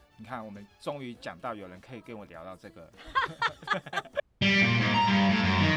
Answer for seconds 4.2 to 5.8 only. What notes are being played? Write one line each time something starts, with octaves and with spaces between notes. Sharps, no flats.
G3
A#2
G#2
A#5
G2
A2
F#2
D#3